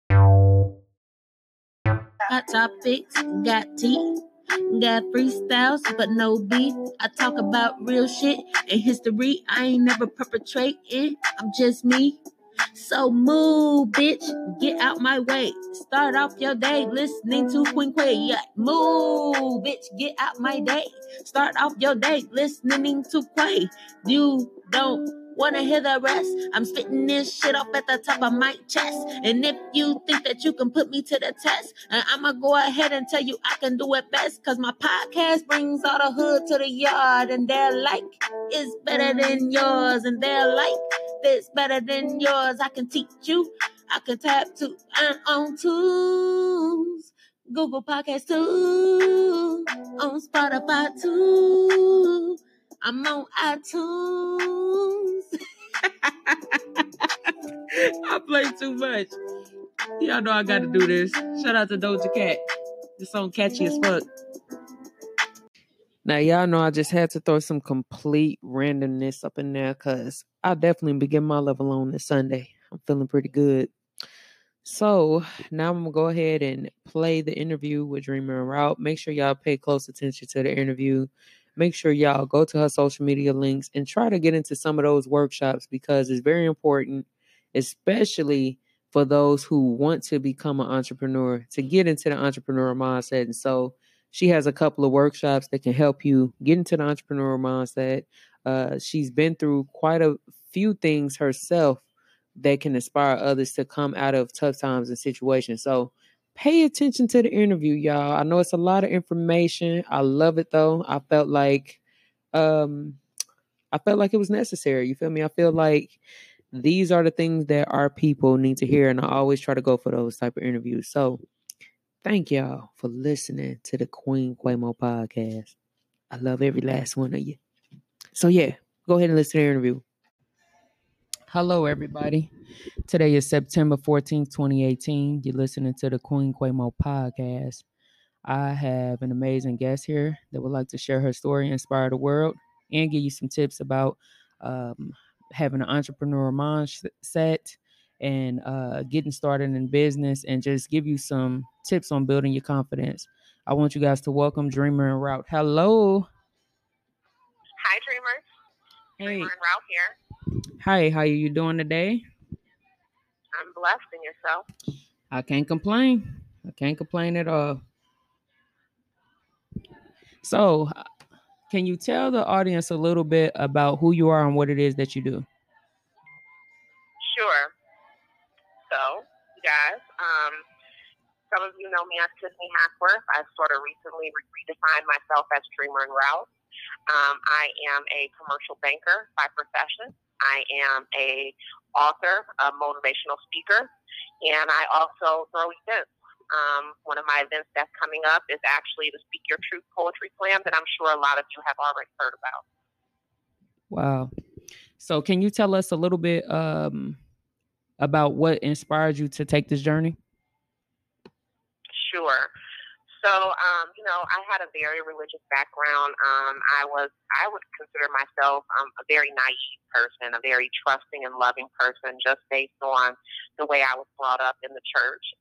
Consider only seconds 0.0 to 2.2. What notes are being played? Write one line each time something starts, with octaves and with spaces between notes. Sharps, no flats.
G2
A2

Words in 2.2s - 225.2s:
Hot topics. Got tea. Got freestyles, but no beef. I talk about real shit and history. I ain't never perpetrating. I'm just me. So move, bitch. Get out my way. Start off your day listening to Queen Quay. Yeah. Move, bitch. Get out my day. Start off your day listening to Quay. You don't Wanna hear the rest? I'm spitting this shit off at the top of my chest. And if you think that you can put me to the test, and I'ma go ahead and tell you I can do it best. Cause my podcast brings all the hood to the yard. And they're like, is better than yours. And they're like, it's better than yours. I can teach you. I can tap to and on tunes. Google Podcast too. On Spotify too. I'm on iTunes. I play too much. Y'all know I got to do this. Shout out to Doja Cat. This song catchy as fuck. Now y'all know I just had to throw some complete randomness up in there because I definitely begin my level on this Sunday. I'm feeling pretty good. So now I'm gonna go ahead and play the interview with Dreamer en Route. Make sure y'all pay close attention to the interview make sure y'all go to her social media links and try to get into some of those workshops because it's very important, especially for those who want to become an entrepreneur to get into the entrepreneur mindset. And so she has a couple of workshops that can help you get into the entrepreneur mindset. Uh, she's been through quite a few things herself that can inspire others to come out of tough times and situations. So pay attention to the interview, y'all. I know it's a lot of information. I love it though. I felt like um I felt like it was necessary. You feel me? I feel like these are the things that our people need to hear and I always try to go for those type of interviews. So thank y'all for listening to the Queen Quamo podcast. I love every last one of you. So yeah, go ahead and listen to the interview. Hello, everybody. Today is September 14th, 2018. You're listening to the Queen Quamo podcast. I have an amazing guest here that would like to share her story, inspire the world, and give you some tips about um, having an entrepreneur mindset and uh, getting started in business and just give you some tips on building your confidence. I want you guys to welcome Dreamer en Route. Hello. Hi, Dreamer. Hey. Dreamer en Route here. Hi, how are you doing today? I'm blessed in yourself. I can't complain. I can't complain at all. So, can you tell the audience a little bit about who you are and what it is that you do? Sure. So, guys, um, some of you know me as Tiffany Hackworth. I sort of recently redefined myself as Dreamer en Route. Um, I am a commercial banker by profession. I am a author, a motivational speaker, and I also throw events. Um, one of my events that's coming up is actually the Speak Your Truth Poetry Slam that I'm sure a lot of you have already heard about. Wow. So, can you tell us a little bit um, about what inspired you to take this journey? Sure. So, um, you know, I had a very religious background. Um, I was, I would consider myself um, a very naive person, a very trusting and loving person, just based on the way I was brought up in the church.